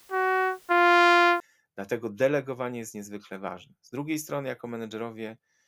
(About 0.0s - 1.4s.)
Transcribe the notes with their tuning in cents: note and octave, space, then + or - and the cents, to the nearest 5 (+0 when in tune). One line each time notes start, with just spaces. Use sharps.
F#4 +20
F4 -5